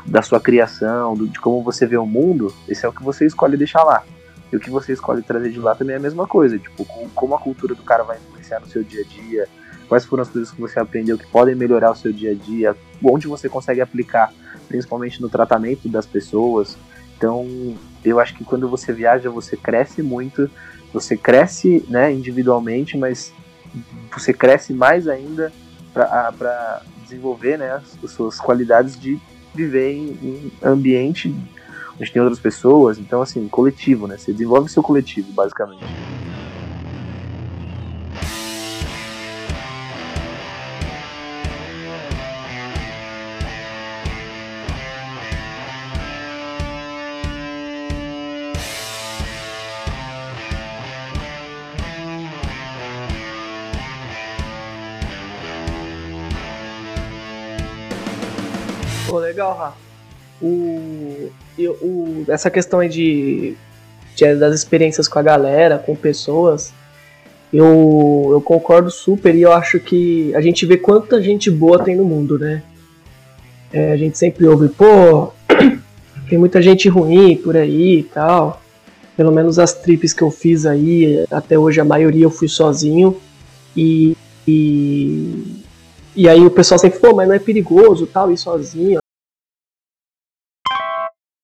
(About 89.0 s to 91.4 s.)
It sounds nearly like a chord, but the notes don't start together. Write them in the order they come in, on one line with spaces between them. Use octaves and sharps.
C6 G5 C#6 E5